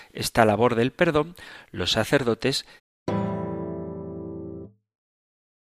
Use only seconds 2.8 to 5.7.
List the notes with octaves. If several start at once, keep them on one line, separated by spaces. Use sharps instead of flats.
F2 A2 E3 G3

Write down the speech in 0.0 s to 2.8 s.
esta labor del perdón, los sacerdotes